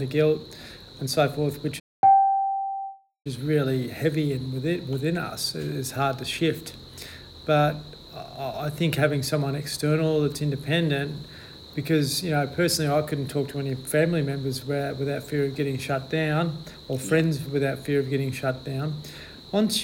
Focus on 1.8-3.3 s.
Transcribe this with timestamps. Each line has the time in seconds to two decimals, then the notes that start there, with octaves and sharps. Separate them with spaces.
2.03 G5